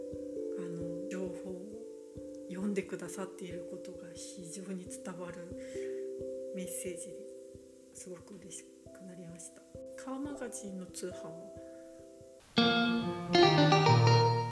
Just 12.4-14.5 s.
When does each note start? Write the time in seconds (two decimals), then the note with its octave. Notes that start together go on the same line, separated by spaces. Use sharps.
12.57 F3 A#3
13.00 F3
13.35 F4
13.43 D#3 G4
13.58 D4
13.72 G4
13.86 A#2 A#4
14.07 A#4